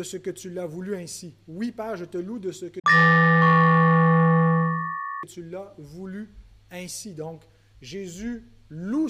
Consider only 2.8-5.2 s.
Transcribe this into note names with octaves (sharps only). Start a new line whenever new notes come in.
E3 D6 A6 A#6
C#6